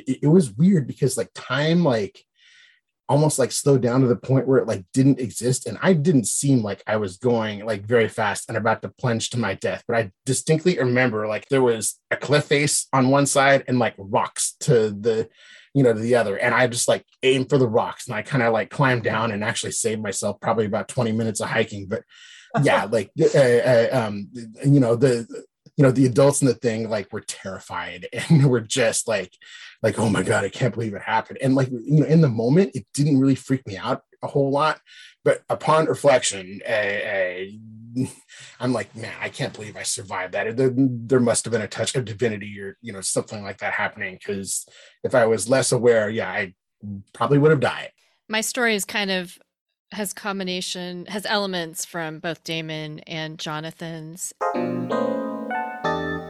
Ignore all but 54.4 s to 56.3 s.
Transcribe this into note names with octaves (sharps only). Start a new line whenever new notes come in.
G#4 A4 C5 D#5 F5
B2 F3 D4
A3 A#3 C#4 B4 C5 D#5
F#5 A5
E2 D4 G4 A4 D#5 A6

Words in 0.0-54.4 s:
it, it, was weird because like time like almost like slowed down to the point where it like didn't exist, and I didn't seem like I was going like very fast and about to plunge to my death, but I distinctly remember like there was a cliff face on one side and like rocks to the you know to the other, and I just like aimed for the rocks, and I kind of like climbed down and actually saved myself probably about twenty minutes of hiking, but yeah, like uh, uh, um, you know the you know the adults in the thing like were terrified and were just like like oh my god I can't believe it happened. And like you know in the moment it didn't really freak me out a whole lot. But upon reflection uh, uh, I'm like man I can't believe I survived that. There, there must have been a touch of divinity or you know something like that happening. Because if I was less aware yeah I probably would have died. My story is kind of has combination has elements from both Damon and Jonathan's.